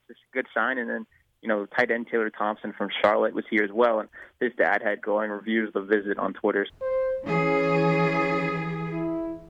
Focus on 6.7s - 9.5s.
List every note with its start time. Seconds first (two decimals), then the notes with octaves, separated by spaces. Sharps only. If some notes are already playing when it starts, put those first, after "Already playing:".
6.81 C5
7.25 E3 C#4 G#4
8.92 E4